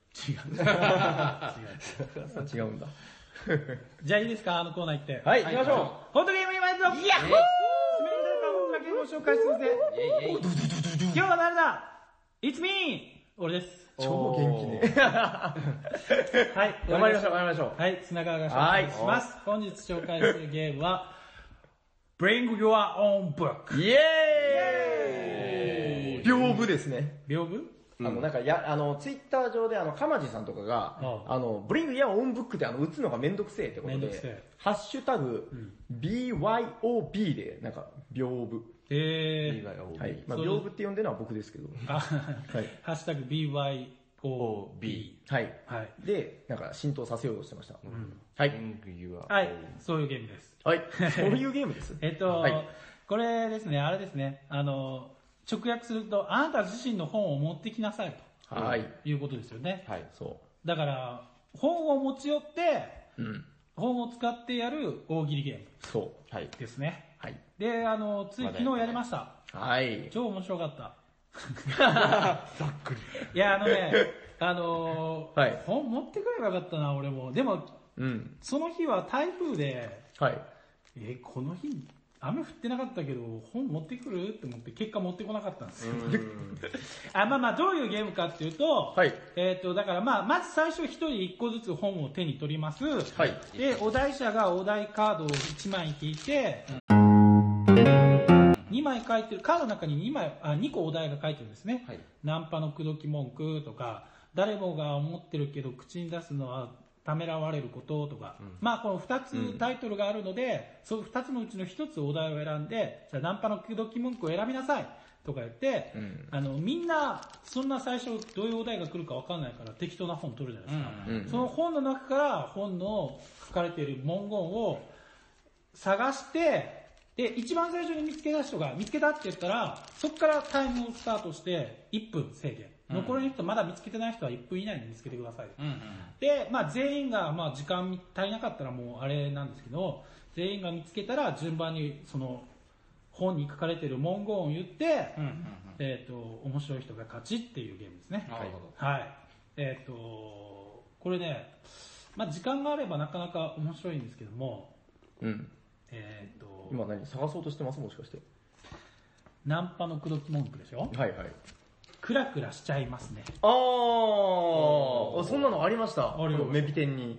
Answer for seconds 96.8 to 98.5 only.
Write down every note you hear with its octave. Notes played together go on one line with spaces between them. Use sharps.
G#2
G2 G3
A#2 A#3
C#3 C#4
F2 F3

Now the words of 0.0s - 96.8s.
う。違う。違うんだ。じゃあいいですか？あのコーナー行って。はい、行きましょう。ホットゲームイベントいやっほー締めに誰かホットゲームを紹介するぜ。今日は誰だ ?It's me! 俺です。超元気ね。はい。頑張りましょう、頑張りましょう。はい、砂川が紹介します。本日紹介するゲームは、Bring Your Own Book。イエーイ屏風ですね。屏風？あの、なんか、や、あの、ツイッター上で、あの、かまじさんとかが、ああ。の、ブリングやオンブックってあの、打つのがめんどくせえってことめんどくせえ。で、ハッシュタグ、BYOB で、なんか、屏風。えー、はい。まあ、屏風って呼んでるのは僕ですけど。あ、ハッシュタグ BYOB。はい。はい。で、なんか、浸透させようとしてました。はい。はい、そういうゲームです。はい。そういうゲームです？えっと、はいこれですね、あれですね、あの、直訳すると、あなた自身の本を持ってきなさいはい。ということですよね。はい。そだから、本を持ち寄って、う。うん。本を使ってやる大喜利ゲームそう。はい。ですね。はい。で、あの、つい昨日やりました。はい。超面白かった。ざっくり。いや、あのね、あのーはい本持ってくればよかったな、俺も。でも、うん。その日は台風で、はい。え、この日、雨降ってなかったけど、本持ってくる？って思って、結果持ってこなかったんですよ。あまあまあ、どういうゲームかっていうと、はいえっ、と、だからまあ、まず最初一人一個ずつ本を手に取ります。はい。で、お題者がお題カードを1枚引いて、